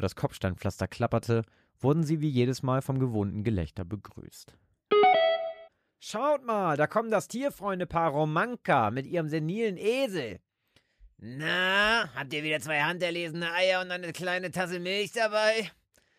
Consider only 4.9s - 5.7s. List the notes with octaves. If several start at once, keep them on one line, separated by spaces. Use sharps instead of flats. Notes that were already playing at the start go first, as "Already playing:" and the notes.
G#4
F#5
E5